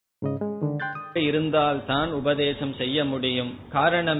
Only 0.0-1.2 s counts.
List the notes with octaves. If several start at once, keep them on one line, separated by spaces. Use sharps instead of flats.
G#2 C#3 D#5
G#3
D3 D#3
G5 C6 F#6 G6 A6
D#6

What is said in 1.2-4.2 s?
இருந்தால்தான் உபதேசம் செய்ய முடியும். காரணம்